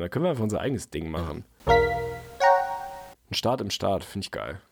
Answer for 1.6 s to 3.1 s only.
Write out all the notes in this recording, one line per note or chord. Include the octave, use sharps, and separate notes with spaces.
B1 E2 A#4 F5 B6
C#5 F#5 G5 A#5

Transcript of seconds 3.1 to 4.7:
Ein Start im Start, finde ich geil.